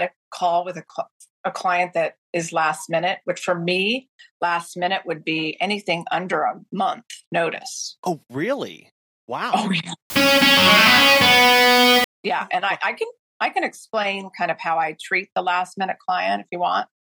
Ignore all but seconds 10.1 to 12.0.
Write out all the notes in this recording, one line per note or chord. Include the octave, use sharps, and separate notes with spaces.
C#4
C#4
F#3
G#3
A3
B3
C#4
B3